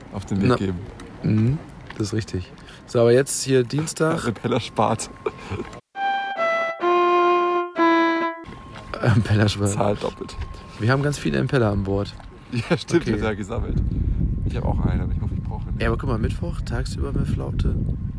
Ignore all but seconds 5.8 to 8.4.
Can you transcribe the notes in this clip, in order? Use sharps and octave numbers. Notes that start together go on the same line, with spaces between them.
G5
E5
F4
E4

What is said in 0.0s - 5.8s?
auf den Weg Na. geben. mhm, das ist richtig. So, aber jetzt hier Dienstag, Impeller spart,